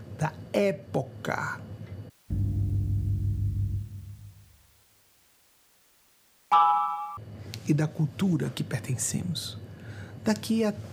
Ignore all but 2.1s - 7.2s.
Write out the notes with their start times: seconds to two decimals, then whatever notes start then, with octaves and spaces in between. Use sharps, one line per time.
2.30 G#1 C#2 G2
6.52 G#5 B5 D6 E6